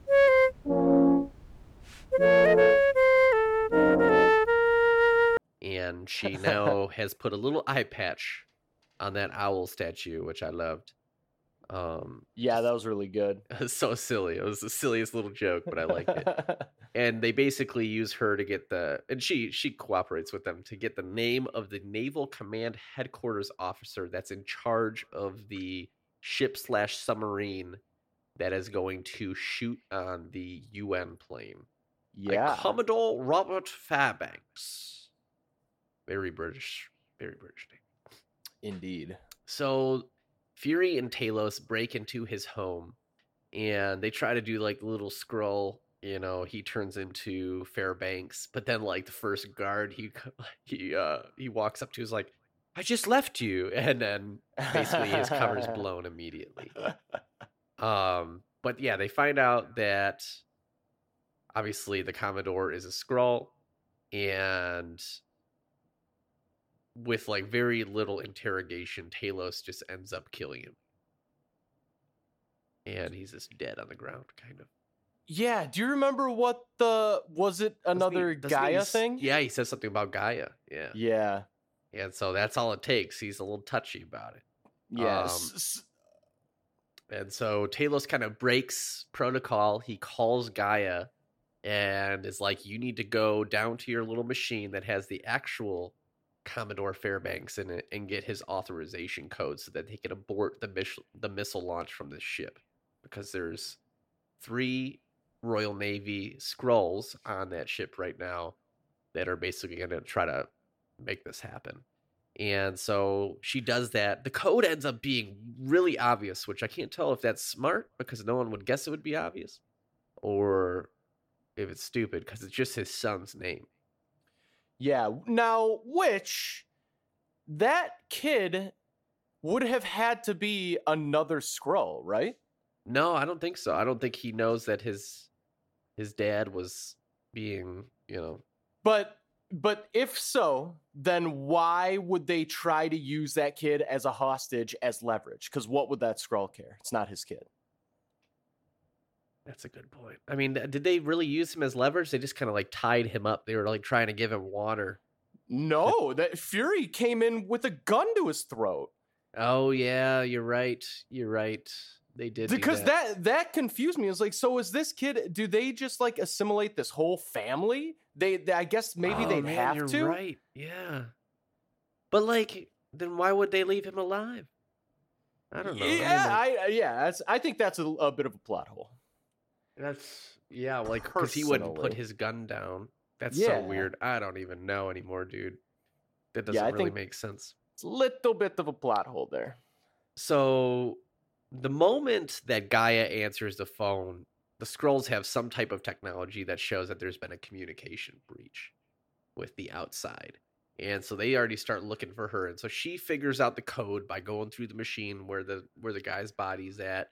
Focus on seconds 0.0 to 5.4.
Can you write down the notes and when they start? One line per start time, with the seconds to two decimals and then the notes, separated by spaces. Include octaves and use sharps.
0.09 C#5
0.28 C5
0.67 F3 A#3 C#4
2.12 C5
2.18 F3 A#3 F4 A4 C#5
2.46 D#5
2.56 C#5
2.95 C5
3.32 A4
3.71 F#2 C#3 F#3 C4 D#4 A#4
3.98 A#4
4.09 A4
4.47 A#4